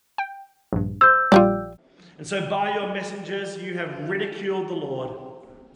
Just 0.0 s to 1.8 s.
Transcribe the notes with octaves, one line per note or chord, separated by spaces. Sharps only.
G5
A#1 G2
C5 E6 G6
A#1 G3 F4 G4 D5